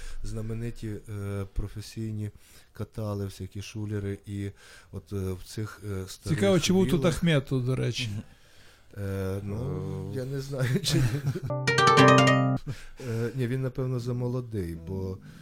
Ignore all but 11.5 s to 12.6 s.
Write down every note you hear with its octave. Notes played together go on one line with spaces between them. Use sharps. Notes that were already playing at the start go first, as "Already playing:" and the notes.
Already playing: C3 C4 D4
A#4
G4
A4
C3 G3 C4 G4
D#5
F5
D#5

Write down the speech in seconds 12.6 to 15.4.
е, ні, він напевно замолодий, бо